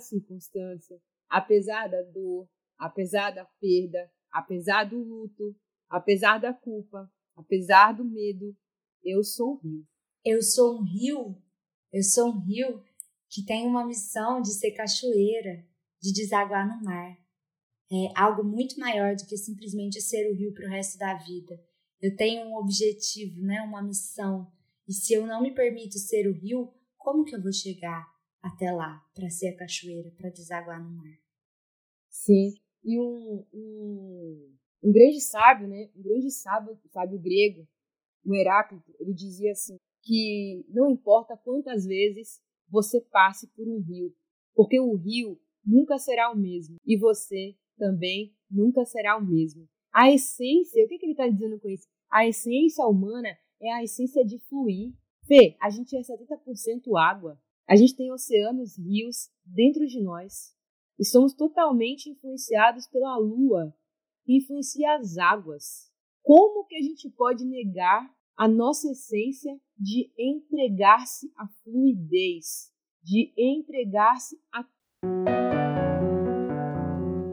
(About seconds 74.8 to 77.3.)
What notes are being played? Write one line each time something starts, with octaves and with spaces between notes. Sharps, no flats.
F#3
B3 D#5
D3 D5
F2 C#5
F#3
B3
D3
F2
F#3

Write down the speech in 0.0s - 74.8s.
circunstância, apesar da dor, apesar da perda, apesar do luto, apesar da culpa, apesar do medo, eu sou um rio. Eu sou um rio, eu sou um rio que tem uma missão de ser cachoeira, de desaguar no mar. É algo muito maior do que simplesmente ser o rio para o resto da vida. Eu tenho um objetivo, né, uma missão. E se eu não me permito ser o rio, como que eu vou chegar até lá para ser a cachoeira, para desaguar no mar? Sim. E um, um, um grande sábio, né, um grande sábio, sábio grego, o Heráclito, ele dizia assim que não importa quantas vezes você passe por um rio, porque o rio nunca será o mesmo e você também nunca será o mesmo. A essência, o que, que ele está dizendo com isso? A essência humana é a essência de fluir. Fê, a gente é 70% água. A gente tem oceanos, rios dentro de nós. E somos totalmente influenciados pela lua, que influencia as águas. Como que a gente pode negar a nossa essência de entregar-se à fluidez, de entregar-se